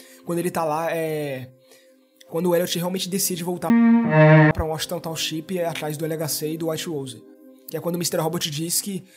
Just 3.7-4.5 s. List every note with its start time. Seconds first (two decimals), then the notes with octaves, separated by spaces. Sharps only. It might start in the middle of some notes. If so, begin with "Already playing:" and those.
Already playing: A#3
4.08 D#3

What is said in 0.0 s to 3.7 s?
quando ele tá lá é quando o Elliot realmente decide voltar